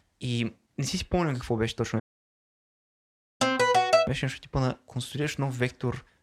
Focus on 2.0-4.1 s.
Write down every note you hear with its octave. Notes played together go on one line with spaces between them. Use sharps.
C4
B4
F#4
E5